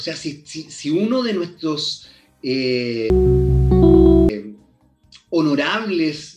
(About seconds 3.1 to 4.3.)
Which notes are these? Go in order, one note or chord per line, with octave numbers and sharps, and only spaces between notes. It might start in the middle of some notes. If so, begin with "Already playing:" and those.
Already playing: C2 F#3 F#4
C3
C2
F#3 F#4
E4
C2 E4
E4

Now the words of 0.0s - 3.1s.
sea, si, si uno de nuestros